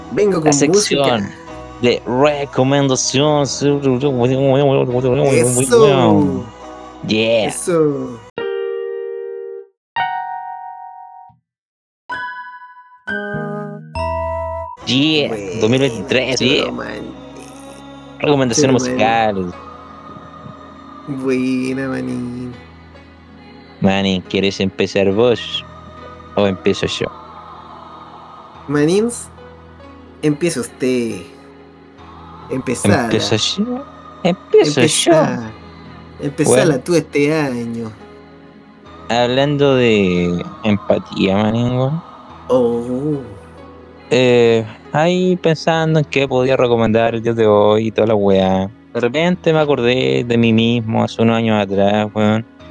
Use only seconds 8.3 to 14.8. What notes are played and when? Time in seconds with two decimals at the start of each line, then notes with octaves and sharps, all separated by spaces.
8.38 G4 A#4
9.96 F#5 G5 A#5
12.09 B5 F#6 G#6
13.07 G#3 F#6 G6
13.34 D#3 A#3
13.95 E2 E5 A#5 B5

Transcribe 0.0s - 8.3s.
Vengo con la sección música. de recomendaciones. Eso. Yeah, Eso.